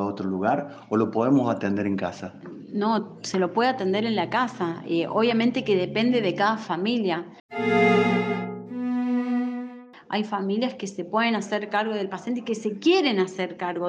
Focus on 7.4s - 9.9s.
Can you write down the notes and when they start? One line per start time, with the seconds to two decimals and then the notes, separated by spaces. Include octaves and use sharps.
7.54 A#2 F#3 B3 G#4 A4 F5
8.71 B3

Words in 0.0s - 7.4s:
otro lugar o lo podemos atender en casa? No, se lo puede atender en la casa. obviamente que depende de cada familia.